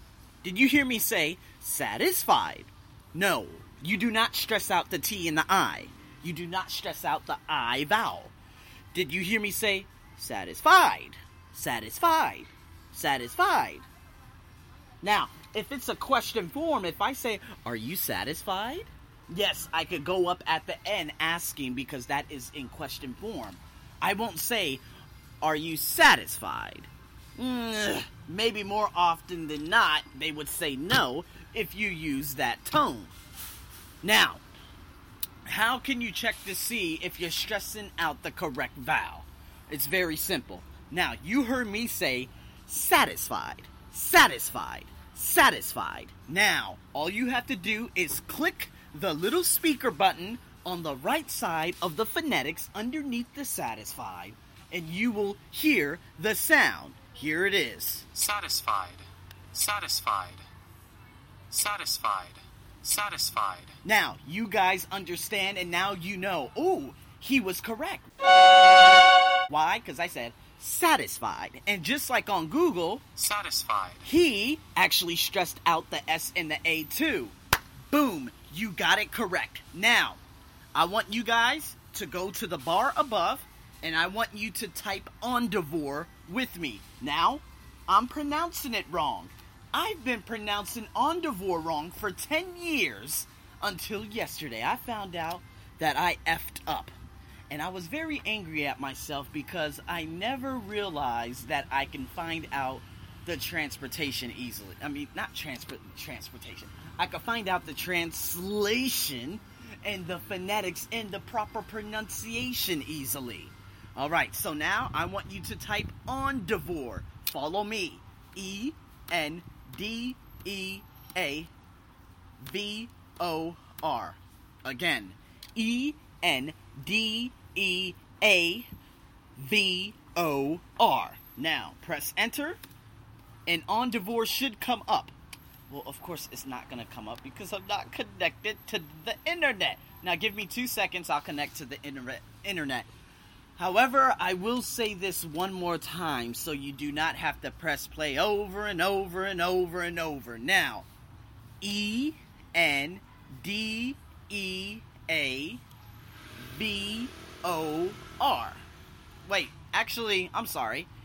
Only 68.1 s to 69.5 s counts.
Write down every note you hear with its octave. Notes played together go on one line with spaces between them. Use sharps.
C#5 F#5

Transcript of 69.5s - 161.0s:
Why? Because I said satisfied. And just like on Google, Satisfied. he actually stressed out the S and the A too. Boom, you got it correct. Now, I want you guys to go to the bar above and I want you to type Ondivore with me. Now, I'm pronouncing it wrong. I've been pronouncing Ondivore wrong for 10 years until yesterday. I found out that I effed up. And I was very angry at myself because I never realized that I can find out the transportation easily. I mean, not transport transportation. I could find out the translation and the phonetics and the proper pronunciation easily. All right, so now I want you to type on Ondivore. Follow me. E N D E A V O R. Again, E N D E A V O R. Now, press enter, and Ondivore should come up. Well, of course, it's not going to come up because I'm not connected to the internet. Now, give me two seconds, I'll connect to the internet. internet. However, I will say this one more time so you do not have to press play over and over and over and over. Now, E N D E A B O R. Wait, actually, I'm sorry.